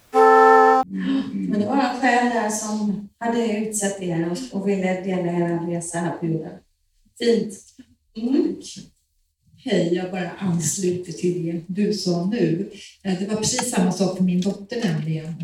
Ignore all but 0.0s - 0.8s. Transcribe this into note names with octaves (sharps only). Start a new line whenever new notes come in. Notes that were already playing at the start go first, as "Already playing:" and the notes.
C4 A4